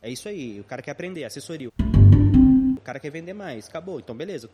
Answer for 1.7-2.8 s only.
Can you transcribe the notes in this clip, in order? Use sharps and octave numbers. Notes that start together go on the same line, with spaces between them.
A3
G1
D4
C4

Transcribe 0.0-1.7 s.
É isso aí. O cara quer aprender, assessoria.